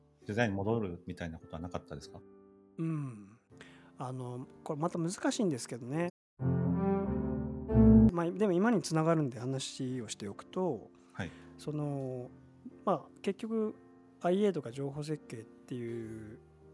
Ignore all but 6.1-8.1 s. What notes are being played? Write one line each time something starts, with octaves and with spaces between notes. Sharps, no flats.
F2 C3
G3
D2 C3
C2 A#2 A3